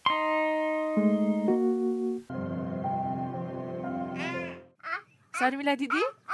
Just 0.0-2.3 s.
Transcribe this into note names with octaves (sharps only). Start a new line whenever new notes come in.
D#4 C6
G#3 A3
A#3 F#4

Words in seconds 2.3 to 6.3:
शर्मिला दिदी